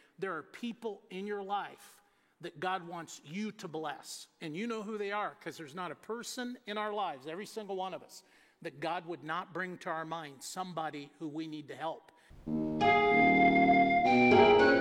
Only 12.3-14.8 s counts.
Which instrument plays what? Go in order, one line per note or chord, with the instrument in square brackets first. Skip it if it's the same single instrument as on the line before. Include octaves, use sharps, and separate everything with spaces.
[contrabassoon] D#2
[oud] G#4 [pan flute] F5
[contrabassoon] D#1
[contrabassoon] B2 [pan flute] G5
[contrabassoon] A#2 [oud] E4 G#4 A#4
[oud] C#4 [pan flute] F#6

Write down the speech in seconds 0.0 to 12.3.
There are people in your life that God wants you to bless. And you know who they are because there's not a person in our lives, every single one of us, that God would not bring to our mind somebody who we need to help.